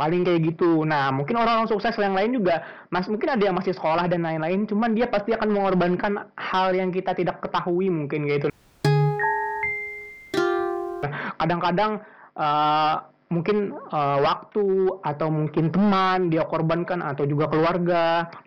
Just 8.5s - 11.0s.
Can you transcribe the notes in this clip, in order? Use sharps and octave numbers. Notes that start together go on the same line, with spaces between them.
D3 G#4
A5 G#6 A#6
C7
F4 G4